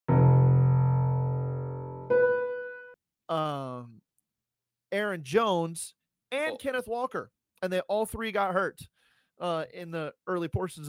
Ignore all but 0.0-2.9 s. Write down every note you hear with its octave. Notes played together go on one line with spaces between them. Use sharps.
F1
B4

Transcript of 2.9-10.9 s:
um Aaron Jones and Oh. Kenneth Walker, and they all three got hurt uh in the early portions